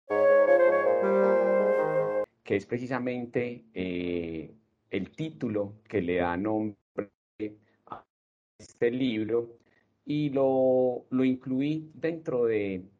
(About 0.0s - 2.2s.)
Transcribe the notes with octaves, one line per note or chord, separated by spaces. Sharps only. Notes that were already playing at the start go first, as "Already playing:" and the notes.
G#2 C#5
G#2
F3 C#5
C5
G#2
C#5
A#2 C5
G3
A#2
G3
G#2
D#3
G#2